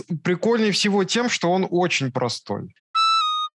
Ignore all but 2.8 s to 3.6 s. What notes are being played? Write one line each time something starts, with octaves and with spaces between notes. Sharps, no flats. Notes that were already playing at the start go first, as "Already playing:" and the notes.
E6
D#6